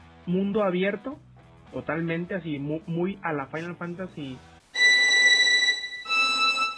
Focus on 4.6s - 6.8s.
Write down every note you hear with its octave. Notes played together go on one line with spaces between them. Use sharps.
B6
E6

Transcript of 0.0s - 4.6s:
¿Mundo abierto? Totalmente así, mu- muy, a la Final Fantasy